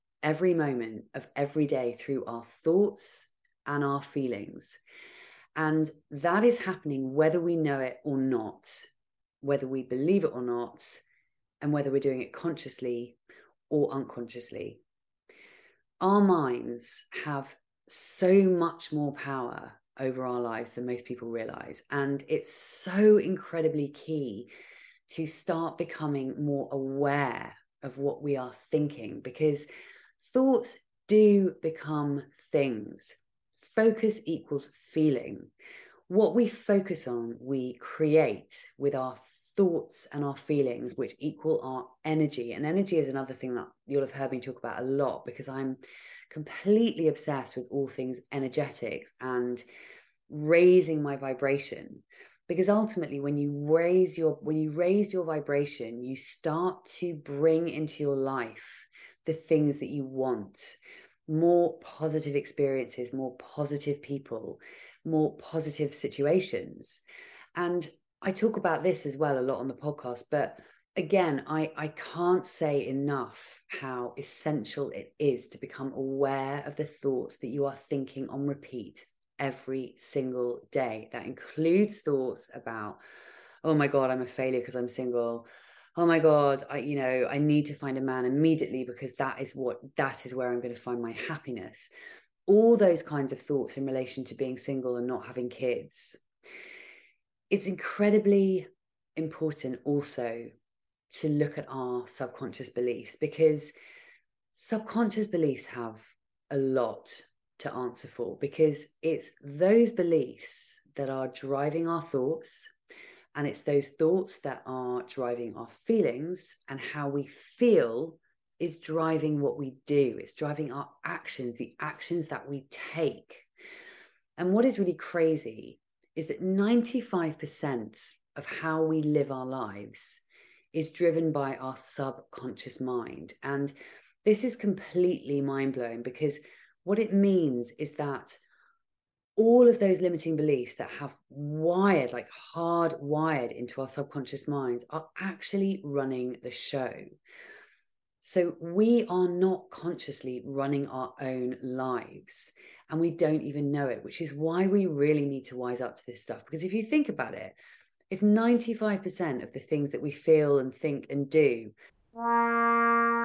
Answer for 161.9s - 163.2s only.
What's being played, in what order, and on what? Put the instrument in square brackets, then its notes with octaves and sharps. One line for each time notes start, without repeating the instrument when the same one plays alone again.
[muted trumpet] A#3